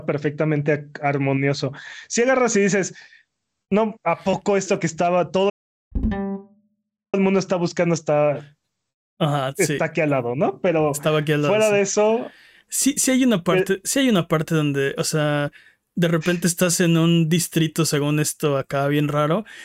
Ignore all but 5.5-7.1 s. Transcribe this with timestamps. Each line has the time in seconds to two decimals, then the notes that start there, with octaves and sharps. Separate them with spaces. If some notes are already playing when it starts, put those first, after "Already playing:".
5.95 C4
6.03 A3
6.11 G3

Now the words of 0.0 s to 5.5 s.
perfectamente armonioso. Si agarras y dices, no, ¿a poco esto que estaba, todo